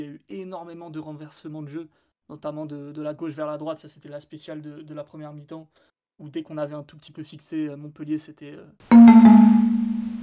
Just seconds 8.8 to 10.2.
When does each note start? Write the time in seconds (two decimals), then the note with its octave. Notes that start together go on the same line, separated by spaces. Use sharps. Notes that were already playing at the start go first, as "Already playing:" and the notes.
8.92 A#3
9.08 A3
9.25 G#3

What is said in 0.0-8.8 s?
Il y a eu énormément de renversements de jeu, notamment de, la gauche vers la droite. Ça, c'était la spéciale de, la première mi-temps, où dès qu'on avait un tout petit peu fixé euh, Montpellier, c'était